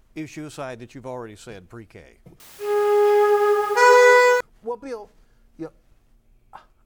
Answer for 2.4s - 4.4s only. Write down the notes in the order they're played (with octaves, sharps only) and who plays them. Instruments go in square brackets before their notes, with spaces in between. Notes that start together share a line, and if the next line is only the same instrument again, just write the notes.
[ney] G#4
[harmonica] B4